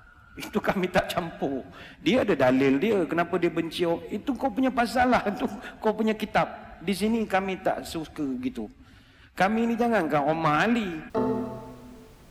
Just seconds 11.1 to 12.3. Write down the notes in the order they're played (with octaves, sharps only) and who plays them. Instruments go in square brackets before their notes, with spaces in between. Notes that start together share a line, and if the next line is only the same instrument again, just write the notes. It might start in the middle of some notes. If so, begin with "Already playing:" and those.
[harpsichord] B2 A3